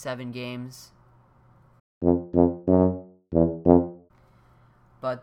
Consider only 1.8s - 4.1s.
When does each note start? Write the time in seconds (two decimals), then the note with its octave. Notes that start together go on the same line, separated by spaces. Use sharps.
2.02 F2
2.34 F2
2.68 F#2
3.33 E2
3.65 F2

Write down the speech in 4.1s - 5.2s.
But